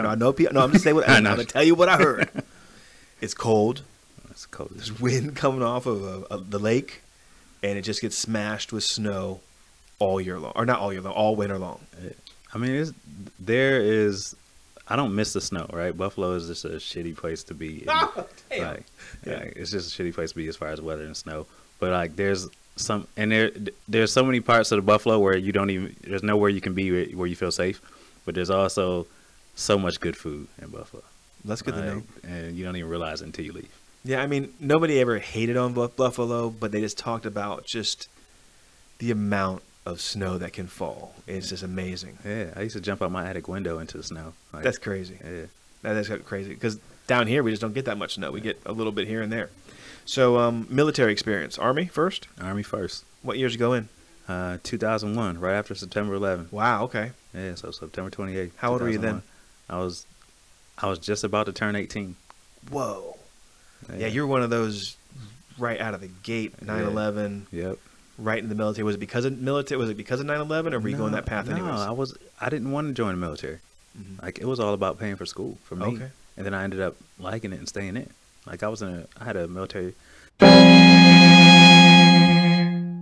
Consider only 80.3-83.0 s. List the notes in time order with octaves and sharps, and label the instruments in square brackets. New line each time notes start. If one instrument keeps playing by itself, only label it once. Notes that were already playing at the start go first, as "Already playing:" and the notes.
[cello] F3 [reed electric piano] G3 C4 [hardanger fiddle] G#5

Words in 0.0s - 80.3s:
No, I know people. No, I'm just saying what I I'm going to tell you what I heard. it's cold. It's cold. There's wind coming off of, uh of the lake, and it just gets smashed with snow all year long, or not all year long, all winter long. I mean, it's, there is. I don't miss the snow, right? Buffalo is just a shitty place to be. in. Oh, damn. Like, yeah, it's just a shitty place to be as far as weather and snow. But like, there's some, and there, there's so many parts of the Buffalo where you don't even. There's nowhere you can be where, you feel safe. But there's also so much good food in Buffalo. That's good to know. And you don't even realize it until you leave. Yeah, I mean, nobody ever hated on Buffalo, but they just talked about just the amount of snow that can fall. It's just amazing. Yeah, I used to jump out my attic window into the snow. Like, That's crazy. yeah. That is crazy because down here we just don't get that much snow. We get a little bit here and there. So, um, military experience, Army first. Army first. What years you go in? Uh, 2001, right after September 11. Wow. Okay. Yeah, so September 28th. How old were you then? I was, I was just about to turn 18. Whoa. Yeah, you're one of those right out of the gate. 9/11, Yep. right in the military. Was it because of military? Was it because of 9/11, or were you going that path no, anyways? I was. I didn't want to join the military. Mhm. Like it was all about paying for school for me. Okay. And then I ended up liking it and staying in. Like I was in a. I had a military.